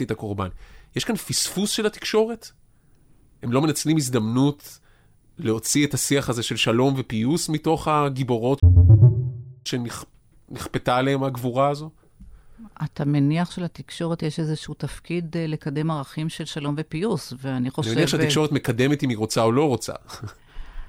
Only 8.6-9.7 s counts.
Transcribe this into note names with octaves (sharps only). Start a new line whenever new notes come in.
F2
F2
A2
B2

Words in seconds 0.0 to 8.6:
את הקורבן. יש כאן פספוס של התקשורת? הם לא מנצלים הזדמנות להוציא את השיח הזה של שלום ופיוס מתוך הגיבורות